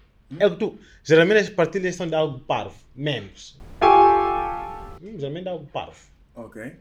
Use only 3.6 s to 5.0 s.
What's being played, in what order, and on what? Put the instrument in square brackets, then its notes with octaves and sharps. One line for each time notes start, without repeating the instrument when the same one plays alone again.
[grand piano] F4 G4 A4 G5 G#5 C#6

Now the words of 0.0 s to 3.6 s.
É o que tu. Geralmente as partilhas são de algo parvo. Memes.